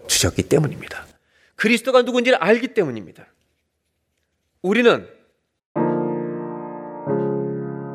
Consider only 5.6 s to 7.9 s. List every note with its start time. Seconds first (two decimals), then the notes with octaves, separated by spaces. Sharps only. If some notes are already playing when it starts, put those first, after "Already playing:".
5.76 D3 F3 A#3 D#4
7.06 C#3 F3 G#3